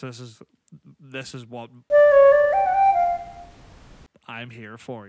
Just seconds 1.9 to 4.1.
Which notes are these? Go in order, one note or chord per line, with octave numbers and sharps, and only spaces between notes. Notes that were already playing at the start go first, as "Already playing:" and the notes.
D5
C#5
D5
G5
F#5
G5
F5